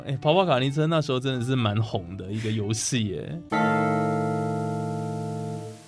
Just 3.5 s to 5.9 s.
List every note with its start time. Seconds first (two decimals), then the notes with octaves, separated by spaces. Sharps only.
3.51 A2 D#3 A4 D#5 F5 B6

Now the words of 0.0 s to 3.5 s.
哎，跑跑卡丁车那时候真的是蛮红的一个游戏耶。